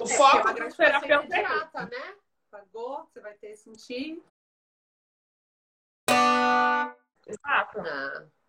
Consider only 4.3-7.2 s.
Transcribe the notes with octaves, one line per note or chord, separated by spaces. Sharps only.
B3 D4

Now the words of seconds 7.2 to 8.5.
Exato. Ah.